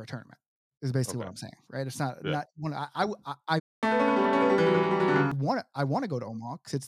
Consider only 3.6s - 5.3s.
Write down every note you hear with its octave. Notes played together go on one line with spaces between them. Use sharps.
A3
B3
C#4
B3
G3
A3
C#4
B3
G3
E3
F#3
E3
F#3
G3
F#3
D3
C#3